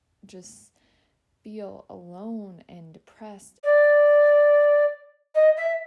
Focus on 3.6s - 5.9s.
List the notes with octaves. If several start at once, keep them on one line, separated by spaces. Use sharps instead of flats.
D5
D#5
E5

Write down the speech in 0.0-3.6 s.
just feel alone and depressed